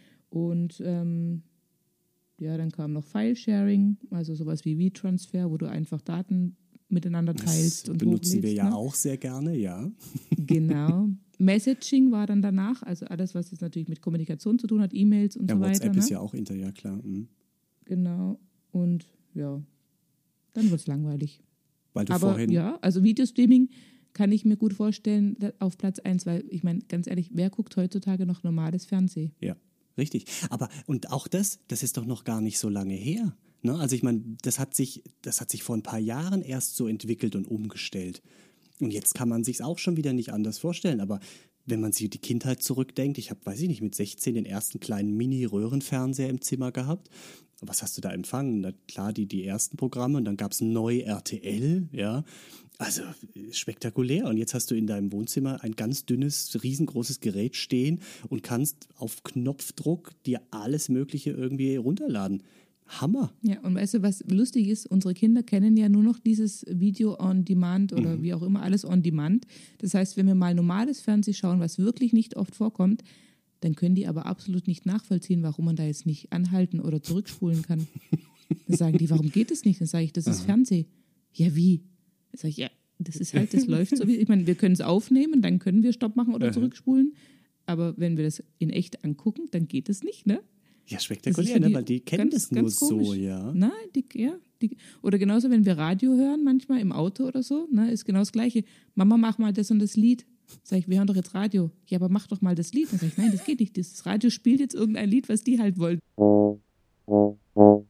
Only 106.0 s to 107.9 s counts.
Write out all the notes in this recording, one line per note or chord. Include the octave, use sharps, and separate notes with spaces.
G#2
G#2
G#2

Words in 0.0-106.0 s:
Und ähm, ja, dann kam noch File-Sharing, also sowas wie V-Transfer, wo du einfach Daten miteinander teilst Das und benutzen wir ja ne? auch sehr gerne, ja. Genau. Messaging war dann danach, also alles, was jetzt natürlich mit Kommunikation zu tun hat, E-Mails und Ja, so weiter. WhatsApp ne? ist ja auch Inter, ja klar. Mhm. Genau. Und ja, dann wird es langweilig. Weil du Aber vorhin, ja, also Videostreaming kann ich mir gut vorstellen auf Platz 1, weil ich meine, ganz ehrlich, wer guckt heutzutage noch normales Fernsehen? Ja, richtig. Aber und auch das, das ist doch noch gar nicht so lange her. Ne? Also ich meine, das hat sich, das hat sich vor ein paar Jahren erst so entwickelt und umgestellt. Und jetzt kann man sich auch schon wieder nicht anders vorstellen. Aber wenn man sich die Kindheit zurückdenkt, ich habe, weiß ich nicht, mit 16 den ersten kleinen Mini-Röhrenfernseher im Zimmer gehabt. Was hast du da empfangen? Na, klar, die, die ersten Programme und dann gab's neu RTL, ja. Also spektakulär. Und jetzt hast du in deinem Wohnzimmer ein ganz dünnes, riesengroßes Gerät stehen und kannst auf Knopfdruck dir alles Mögliche irgendwie runterladen. Hammer. Ja, und weißt du, was lustig ist? Unsere Kinder kennen ja nur noch dieses Video on Demand oder Mhm. wie auch immer, alles on Demand. Das heißt, wenn wir mal normales Fernsehen schauen, was wirklich nicht oft vorkommt, dann können die aber absolut nicht nachvollziehen, warum man da jetzt nicht anhalten oder zurückspulen kann. Dann sagen die, warum geht es nicht? Dann sage ich, das ist Fernsehen. Ja, wie? Sage ich, ja, das ist halt, das läuft so wie, ich meine, wir können es aufnehmen, dann können wir Stopp machen oder zurückspulen. Aber wenn wir das in echt angucken, dann geht es nicht, ne? Ja, spektakulär, ne? weil die kennen ganz, das nur so, ja. Nein, die, ja. Die, oder genauso, wenn wir Radio hören, manchmal im Auto oder so, ne, ist genau das Gleiche. Mama, mach mal das und das Lied. Sag ich, wir hören doch jetzt Radio. Ja, aber mach doch mal das Lied. Dann sag ich, nein, das geht nicht. Das Radio spielt jetzt irgendein Lied, was die halt wollen.